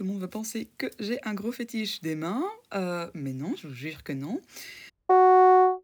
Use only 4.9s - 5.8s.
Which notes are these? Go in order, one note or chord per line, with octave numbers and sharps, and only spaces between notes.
F#4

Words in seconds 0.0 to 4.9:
le monde va penser que j'ai un gros fétiche des mains, euh, mais non, je vous jure que non.